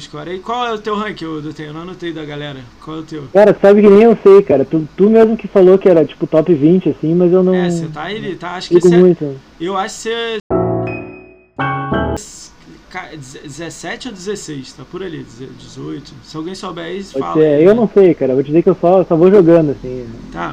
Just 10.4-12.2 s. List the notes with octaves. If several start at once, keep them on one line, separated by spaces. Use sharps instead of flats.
A#1 E4 F#4 E6
D#7
C#3 G5 C#6 F#6 G6 E7
D#1 E4 E6 G6 F#7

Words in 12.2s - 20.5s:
você ca- 17 ou 16, tá por ali, 18. Se alguém souber aí, fala. ser. aí, Eu né? não sei, cara. Vou te dizer que eu só, só vou jogando, assim. Tá,